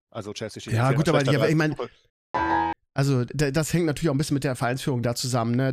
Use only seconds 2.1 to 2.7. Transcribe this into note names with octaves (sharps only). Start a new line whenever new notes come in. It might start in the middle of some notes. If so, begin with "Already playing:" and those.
E2 A5 B5
G#5 A#5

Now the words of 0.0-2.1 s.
Also Chelsea steht Ja, gut, aber die- ich als mein, Tuchel.